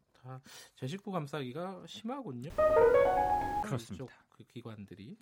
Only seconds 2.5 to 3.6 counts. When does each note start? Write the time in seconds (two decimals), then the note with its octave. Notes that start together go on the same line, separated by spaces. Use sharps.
2.58 D#5
2.70 D#5
2.76 A#4
2.81 B4
2.94 C#5
3.05 F#5
3.17 G#5
3.30 G#5
3.41 G#5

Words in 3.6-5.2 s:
그렇습니다. 그 기관들이.